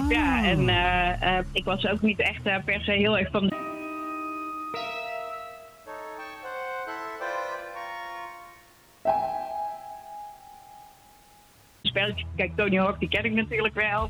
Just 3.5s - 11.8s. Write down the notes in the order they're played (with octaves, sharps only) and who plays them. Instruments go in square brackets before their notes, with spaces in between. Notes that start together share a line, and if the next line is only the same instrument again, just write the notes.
[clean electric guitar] D#4 E4 G4 [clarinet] D#6
[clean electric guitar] A#4 F5 [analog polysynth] E5
[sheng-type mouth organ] D#4 A4 C#5
G5 A5 C#6
C5 F#5
E4 A4 E5 C6 F#6
F4 B4 C5 D5 G5 D6
F4 A#5 C#6
[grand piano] E5 G5 G#5